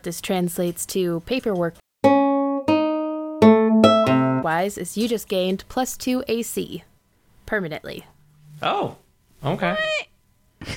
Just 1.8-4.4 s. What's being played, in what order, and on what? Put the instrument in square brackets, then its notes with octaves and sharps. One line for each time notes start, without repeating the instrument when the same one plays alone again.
[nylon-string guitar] C#4
D#4
A3
E5
C3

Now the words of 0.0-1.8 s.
this translates to paperwork